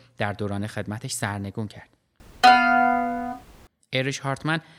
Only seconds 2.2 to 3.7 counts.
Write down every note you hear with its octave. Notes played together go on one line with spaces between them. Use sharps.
B3 F5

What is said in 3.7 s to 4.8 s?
اریش هارتمن